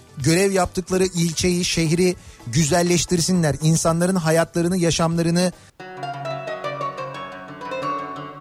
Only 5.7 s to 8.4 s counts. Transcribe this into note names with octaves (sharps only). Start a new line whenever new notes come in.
F#3
C#3
F5
C#3
E5
F#3
F#3 D#5
C#3 D5
F#3 C#5
C#3 C5
F#2 C#5
F#2
D3
F#2 B4
C5
D3 C#5
F#2
D3